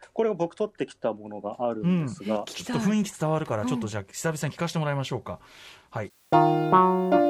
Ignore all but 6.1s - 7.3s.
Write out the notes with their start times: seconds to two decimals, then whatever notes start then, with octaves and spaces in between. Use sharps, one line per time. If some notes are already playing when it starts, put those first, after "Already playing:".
6.32 D#3 F4
6.72 F#3
7.12 D4 F4